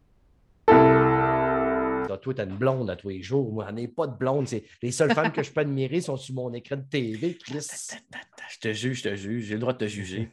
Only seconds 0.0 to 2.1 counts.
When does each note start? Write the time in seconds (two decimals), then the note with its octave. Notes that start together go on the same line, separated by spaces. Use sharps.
0.68 C2 E4 A4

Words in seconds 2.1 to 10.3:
Là. Toi, t'as une blonde à tous les jours. Moi, j'en ai pas de blonde. C'est... Les seules femmes que je peux admirer sont sur mon écran de TV. Chris. Je te juge, je te juge. J'ai le droit de te juger.